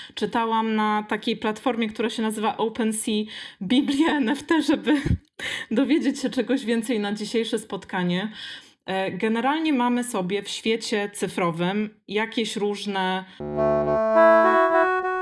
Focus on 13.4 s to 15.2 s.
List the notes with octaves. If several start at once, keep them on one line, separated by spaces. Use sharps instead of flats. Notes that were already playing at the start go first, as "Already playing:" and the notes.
Already playing: D2
A3
A3
E4
F#4
F#4
F#4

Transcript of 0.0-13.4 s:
czytałam na takiej platformie, która się nazywa OpenSea Biblię NFT, żeby dowiedzieć się czegoś więcej na dzisiejsze spotkanie. E, generalnie mamy sobie w świecie cyfrowym jakieś różne